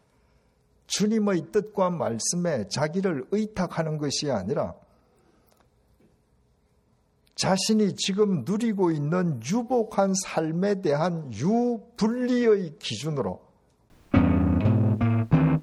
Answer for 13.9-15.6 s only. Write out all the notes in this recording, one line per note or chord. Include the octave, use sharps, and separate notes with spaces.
E2 G2 B3 C#4
G#2 B2
A2 A#3
D2 D#3 E3 C4